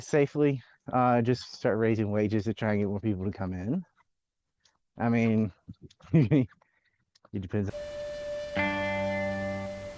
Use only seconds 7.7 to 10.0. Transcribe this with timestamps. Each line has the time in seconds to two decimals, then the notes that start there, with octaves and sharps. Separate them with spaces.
7.73 D5
8.57 G2 D4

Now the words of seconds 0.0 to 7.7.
safely uh, just start raising wages to try and get more people to come in. I mean, it depends